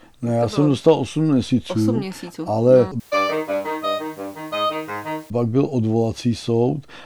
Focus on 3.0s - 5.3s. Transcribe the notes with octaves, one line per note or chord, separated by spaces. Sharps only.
G2 D5
D#3
G2
D#3
G2 D#5
D#3
G2
D#3
G#2 D#5
D#3
G#2
D#3